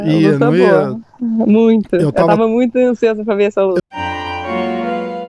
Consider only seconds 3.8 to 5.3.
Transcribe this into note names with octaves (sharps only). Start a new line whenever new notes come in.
F2 D4 G5 A#5 B5 G6
F#3 G#3 A#3 F4 F#4 C#5
B4 F5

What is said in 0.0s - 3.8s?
Ia, luta boa. Muito. Eu Eu tava- tava... muito ansiosa pra ver essa luta.